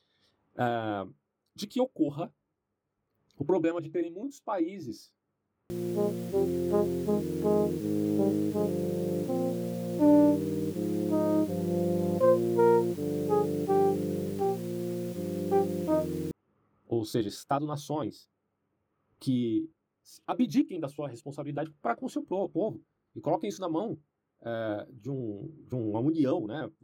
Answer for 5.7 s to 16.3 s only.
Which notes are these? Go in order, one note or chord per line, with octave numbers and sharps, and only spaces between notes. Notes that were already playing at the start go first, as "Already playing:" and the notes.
Already playing: A#2 F3
G#3
F2 C3 F3 G3
G#3
F2 D#3 G#3
G#3
G#2 D#3
G3
G2 D3 F3 G#3
A#2 F3 C4
G2 D#3 D4
G#2 F3
D#4
G2 F3
A#2 F3 C5
A#4
G2 D3 F3
G#4
G2 D3 F3 G4
A#2 F3 G4
G2 F3
G4
F2 D#3 D#4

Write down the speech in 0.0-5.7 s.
uh, de que ocorra o problema de terem muitos países,